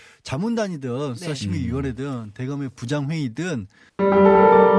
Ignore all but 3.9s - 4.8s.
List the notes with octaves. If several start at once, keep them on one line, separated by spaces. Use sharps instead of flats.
G3
G4
G3
A4
G3 A#4
G3 D5